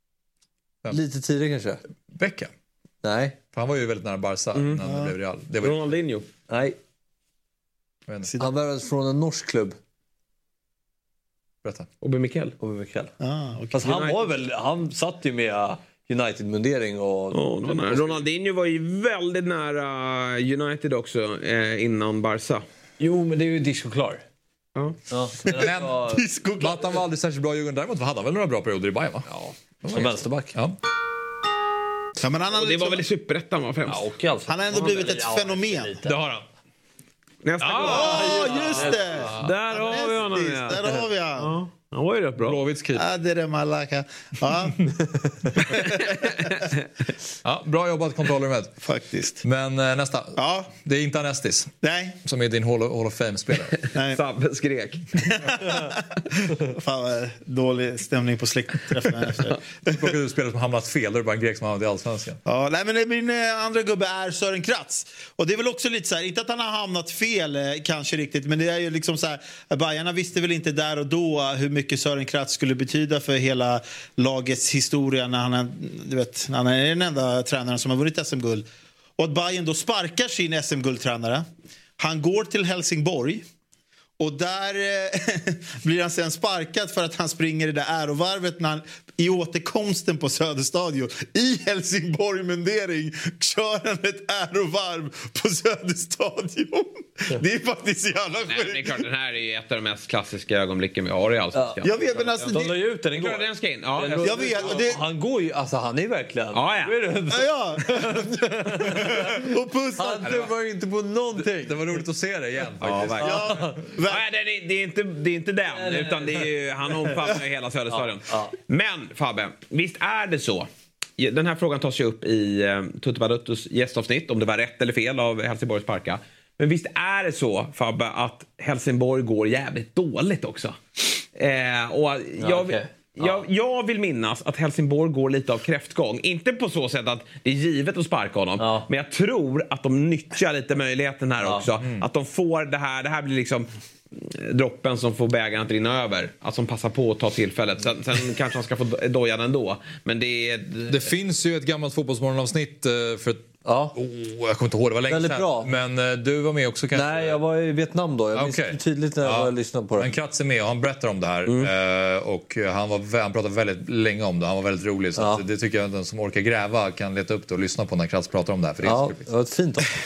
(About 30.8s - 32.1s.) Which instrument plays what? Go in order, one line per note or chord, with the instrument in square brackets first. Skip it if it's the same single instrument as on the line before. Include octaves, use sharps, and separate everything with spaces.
[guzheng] A#4 [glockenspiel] D6 F#6 D7
[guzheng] G#4 [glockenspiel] D#6 A#6 F7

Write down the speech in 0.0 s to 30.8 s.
Vem? Lite tidigare kanske. Beckham. Nej. För han var ju väldigt nära Barca innan det blev Real. Det var ju, Ronaldinho. Nej. Han värvades från en norsk klubb. Berätta. Obi Mikkel. Obi Mikkel. Ah, okay. Fast han var väl, han satt ju med United-mundering och... Ja, var nära. Ronaldinho var ju väldigt nära United också eh, innan Barca. Jo, men det är ju disco-klar. Ja. Ja, men Men Batan var aldrig särskilt bra i Djurgården. Däremot hade han väl några bra perioder i Bayern va? Ja. Som vänsterback. ja.